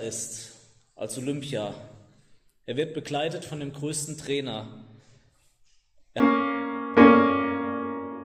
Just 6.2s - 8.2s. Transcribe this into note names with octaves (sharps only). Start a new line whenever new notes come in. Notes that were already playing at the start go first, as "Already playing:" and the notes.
Already playing: A#3 C#4
A#3 C#4